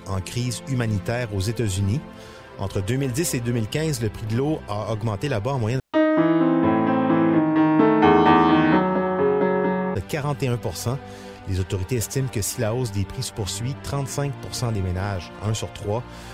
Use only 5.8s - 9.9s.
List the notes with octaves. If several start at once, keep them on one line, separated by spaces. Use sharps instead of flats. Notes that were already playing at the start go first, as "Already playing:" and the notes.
D#4
E3
C4
A2
C4
E3
D#3
D#3
A3
E2
E2
D#3
F#3
F#3
C#3
F#3
F#3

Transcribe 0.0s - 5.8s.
en crise humanitaire aux États-Unis. Entre 2010 et 2015, le prix de l'eau a augmenté là-bas en moyenne